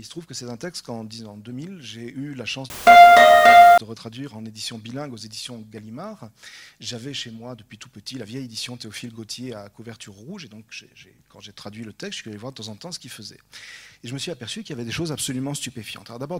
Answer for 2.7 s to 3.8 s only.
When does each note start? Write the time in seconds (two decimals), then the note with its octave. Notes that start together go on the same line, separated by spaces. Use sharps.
2.87 F5
3.17 D#5
3.45 F5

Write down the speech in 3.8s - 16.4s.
de retraduire en édition bilingue aux éditions Gallimard. J'avais chez moi depuis tout petit la vieille édition Théophile Gautier à couverture rouge, et donc quand j'ai traduit le texte, je suis allé voir de temps en temps ce qu'il faisait. Et je me suis aperçu qu'il y avait des choses absolument stupéfiantes. Alors d'abord